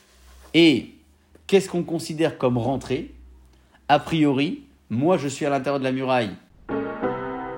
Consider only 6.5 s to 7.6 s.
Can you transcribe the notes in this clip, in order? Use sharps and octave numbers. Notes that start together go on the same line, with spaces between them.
A#2 G#3 C#4 A4 D#5
C2 C3 B3 E6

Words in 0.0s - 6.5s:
Et qu'est-ce qu'on considère comme rentrée? A priori, moi, je suis à l'intérieur de la muraille